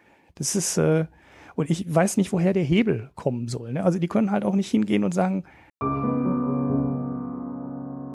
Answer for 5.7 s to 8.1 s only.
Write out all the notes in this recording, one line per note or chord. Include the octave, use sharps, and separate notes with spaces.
C#2 D6
B3
F#3
C#3
C#2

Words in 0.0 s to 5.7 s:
Das ist, äh, und ich weiß nicht, woher der Hebel kommen soll. Ne? Also die können halt auch nicht hingehen und sagen,